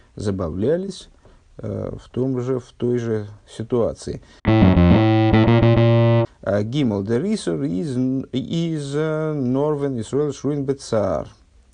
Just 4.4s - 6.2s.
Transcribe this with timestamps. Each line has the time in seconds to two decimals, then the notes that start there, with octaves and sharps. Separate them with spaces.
4.48 A2
4.62 F#2
4.76 F2
4.91 A2
5.33 A2
5.47 A#2
5.62 A#2
5.77 A#2